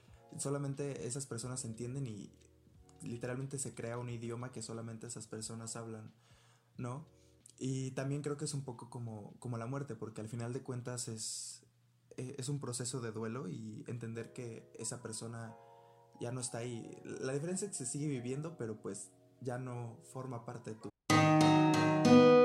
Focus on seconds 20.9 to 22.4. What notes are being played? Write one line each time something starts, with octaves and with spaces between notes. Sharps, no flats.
D#3
F#3
D#3
B3